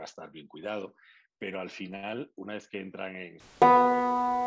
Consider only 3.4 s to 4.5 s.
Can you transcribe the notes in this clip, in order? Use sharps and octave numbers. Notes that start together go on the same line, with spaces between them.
B3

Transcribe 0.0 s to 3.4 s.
va a estar bien cuidado pero al final, una vez que entran en